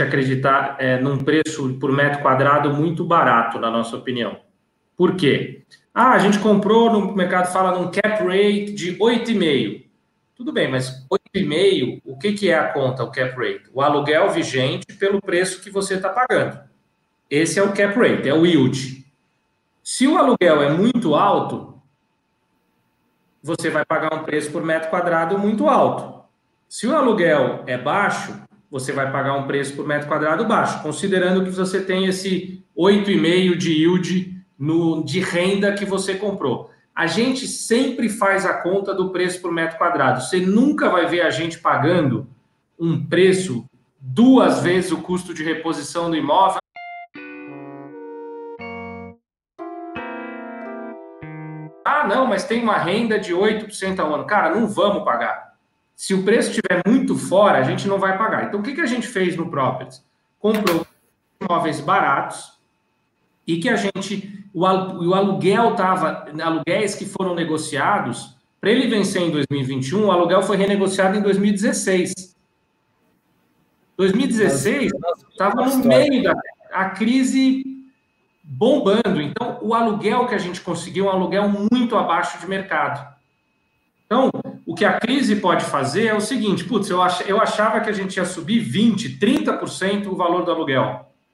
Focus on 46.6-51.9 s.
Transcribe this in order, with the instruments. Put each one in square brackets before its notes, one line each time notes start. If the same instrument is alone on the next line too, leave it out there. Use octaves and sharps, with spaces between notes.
[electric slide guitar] F5
D4 F#4 B4
[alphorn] C#3
A#4
[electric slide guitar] F#2 C#5 [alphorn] A#3
[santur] E4 F4 G4
[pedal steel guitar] A#3 C4 E4 [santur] B4 A#5
[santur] G4 E5
[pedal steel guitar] D#3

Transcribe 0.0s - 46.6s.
acredita é, num preço por metro quadrado muito barato, na nossa opinião. Por quê? Ah, a gente comprou, no mercado fala num cap rate de 8,5. Tudo bem, mas 8,5, o que, que é a conta, o cap rate? O aluguel vigente pelo preço que você está pagando. Esse é o cap rate, é o yield. Se o aluguel é muito alto, você vai pagar um preço por metro quadrado muito alto. Se o aluguel é baixo, você vai pagar um preço por metro quadrado baixo, considerando que você tem esse 8,5 de yield no, de renda que você comprou. A gente sempre faz a conta do preço por metro quadrado. Você nunca vai ver a gente pagando um preço duas vezes o custo de reposição do imóvel.